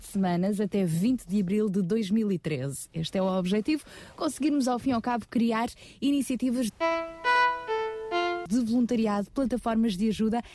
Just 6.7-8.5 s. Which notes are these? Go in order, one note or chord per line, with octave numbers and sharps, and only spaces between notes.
E4
B4
A4
F4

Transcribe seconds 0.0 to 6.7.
semanas até 20 de abril de 2013. Este é o objetivo, conseguirmos ao fim e ao cabo criar iniciativas